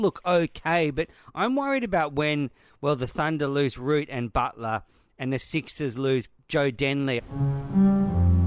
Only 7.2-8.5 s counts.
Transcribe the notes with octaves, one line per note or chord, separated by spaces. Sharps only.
C#3
G3
F2